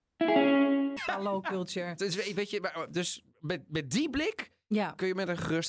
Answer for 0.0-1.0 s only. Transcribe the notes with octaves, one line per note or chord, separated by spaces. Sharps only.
E4
G#4
C#4